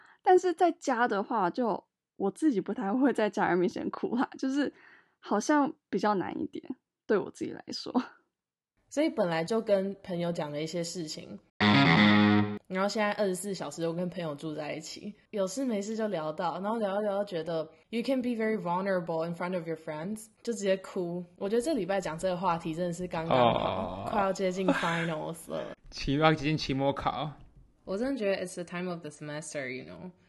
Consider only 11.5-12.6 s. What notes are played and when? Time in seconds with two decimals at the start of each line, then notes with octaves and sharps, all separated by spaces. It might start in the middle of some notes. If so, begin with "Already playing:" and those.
11.62 G#2
11.73 C#3
11.85 E2
11.97 G#2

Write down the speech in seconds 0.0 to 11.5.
但是在家的话，就我自己不太会在家人面前哭啦，就是好像比较难一点，对我自己来说。所以本来就跟朋友讲了一些事情。